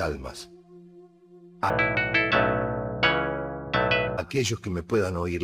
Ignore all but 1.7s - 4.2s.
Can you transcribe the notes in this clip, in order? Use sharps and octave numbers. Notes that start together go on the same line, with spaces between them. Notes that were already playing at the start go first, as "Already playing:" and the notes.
Already playing: B1 A2 E3
E4
F#4
E4 A4
B1 A2 F#3 A3 C#4 E5 A5
C#2 C#3 E3 C#4 C#5 F#5
B1 A2 F#3 A3 E5 A5
B4 E5